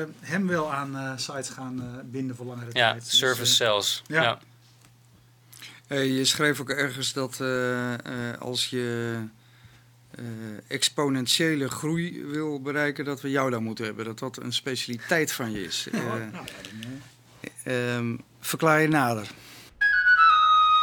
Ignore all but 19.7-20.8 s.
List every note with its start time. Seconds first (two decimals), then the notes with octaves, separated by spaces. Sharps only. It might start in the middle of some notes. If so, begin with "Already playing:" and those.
19.81 G#6
19.93 F#6
20.06 F#6
20.17 E6
20.30 D#6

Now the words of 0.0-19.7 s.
hem wel aan eh, sites gaan eh, binden voor langere ja tijd. Dus, service sales. ja. Ja. Eh, je schreef ook ergens dat eh, eh, als je exponentiële groei wil bereiken, dat we jou dan moeten hebben. Dat dat een specialiteit van je is. Eh, nou, eh, ehm, verklaar je nader.